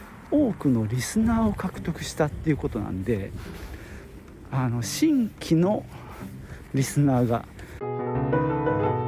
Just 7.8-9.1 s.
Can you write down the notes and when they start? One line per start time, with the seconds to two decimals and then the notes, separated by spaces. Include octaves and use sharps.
7.81 B2 G#4
7.99 B2
8.06 A4
8.15 C#2
8.32 D#3 B4
8.49 D#3 A4
8.66 G#2 B4
8.79 G#4
8.83 B2 A4